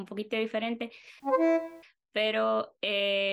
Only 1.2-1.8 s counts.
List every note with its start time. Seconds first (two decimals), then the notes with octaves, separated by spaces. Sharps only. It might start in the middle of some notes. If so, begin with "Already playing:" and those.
1.25 C#4
1.31 C5
1.38 E4